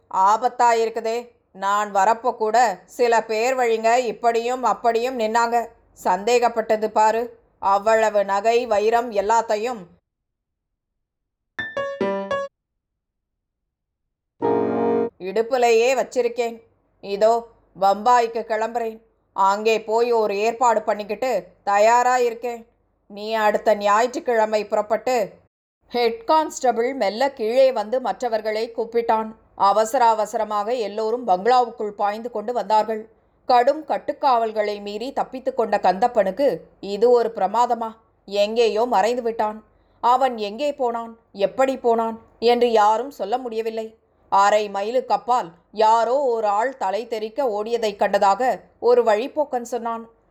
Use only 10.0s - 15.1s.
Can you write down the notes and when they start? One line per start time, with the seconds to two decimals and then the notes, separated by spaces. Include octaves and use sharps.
11.59 A6
11.77 C#5
12.01 G3
12.31 C#5
14.42 F#2 A#2 D4 G#4 A#4